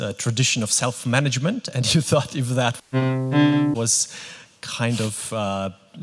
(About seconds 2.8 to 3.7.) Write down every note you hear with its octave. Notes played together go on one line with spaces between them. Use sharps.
C3
D3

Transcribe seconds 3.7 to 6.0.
was kind of uh,